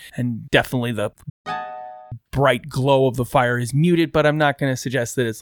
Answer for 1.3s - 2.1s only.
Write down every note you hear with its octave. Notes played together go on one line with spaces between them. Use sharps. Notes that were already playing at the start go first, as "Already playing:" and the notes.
D#5 F#5 G#5 A5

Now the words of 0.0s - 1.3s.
And definitely the